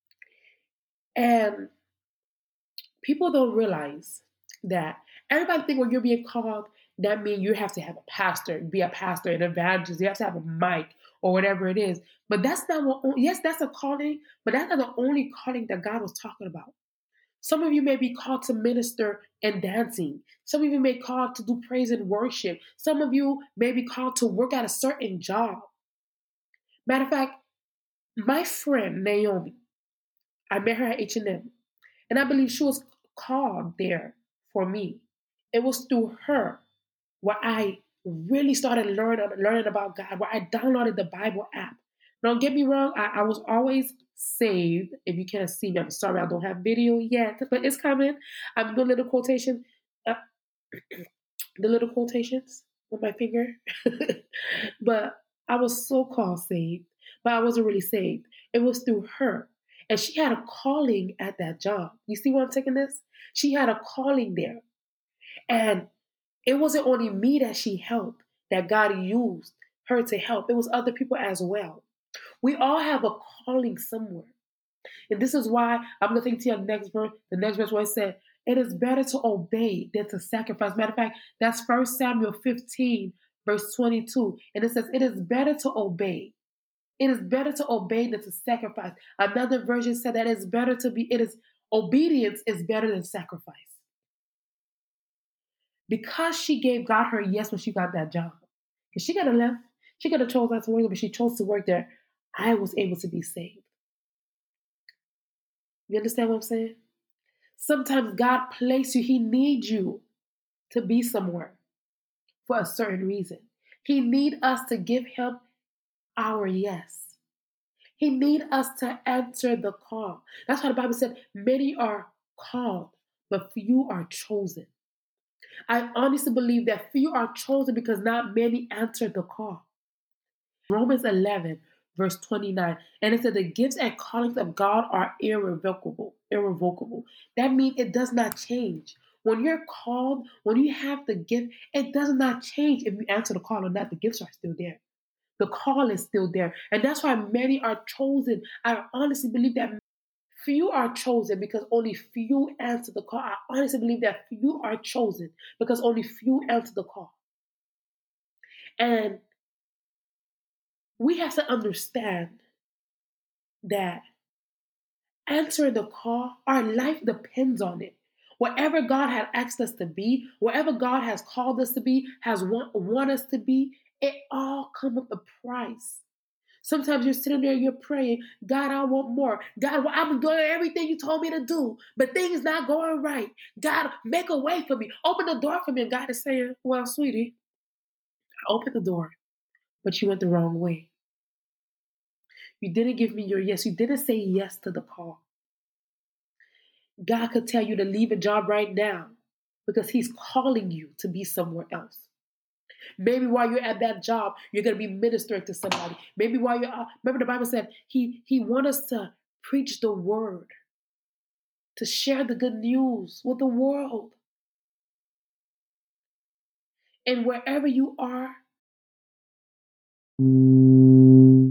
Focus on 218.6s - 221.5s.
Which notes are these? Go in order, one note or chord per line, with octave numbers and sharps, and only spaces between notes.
C3